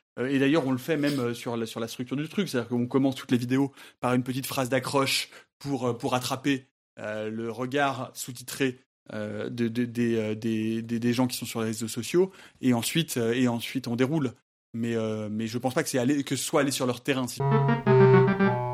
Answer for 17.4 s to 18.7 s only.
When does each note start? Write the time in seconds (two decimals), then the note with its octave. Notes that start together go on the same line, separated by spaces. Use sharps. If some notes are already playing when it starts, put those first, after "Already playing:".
Already playing: C#3
17.51 A3
17.68 A#3
17.86 C3 G#3
18.00 G3
18.13 F#3
18.27 G3
18.40 B2 G3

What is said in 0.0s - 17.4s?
euh, et d'ailleurs on le fait même euh, sur la sur la structure du truc. C'est-à-dire qu'on commence toutes les vidéos par une petite phrase d'accroche pour pour attraper le regard sous-titré de, de, des, des, des, gens qui sont sur les réseaux sociaux. Et ensuite et ensuite on déroule. Mais mais je pense pas que c'est aller que ce soit aller sur leur terrain si